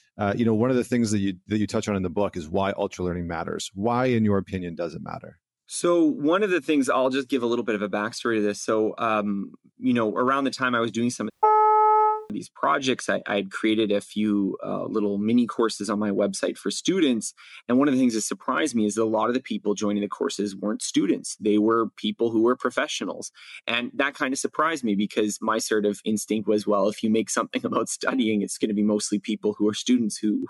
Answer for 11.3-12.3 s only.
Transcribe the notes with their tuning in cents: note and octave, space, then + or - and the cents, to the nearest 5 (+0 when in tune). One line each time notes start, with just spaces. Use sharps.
A4 -40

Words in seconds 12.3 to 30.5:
of these projects, I, had created a few uh, little mini courses on my website for students. And one of the things that surprised me is that a lot of the people joining the courses weren't students; they were people who were professionals, and that kind of surprised me because my sort of instinct was, well, if you make something about studying, it's going to be mostly people who are students who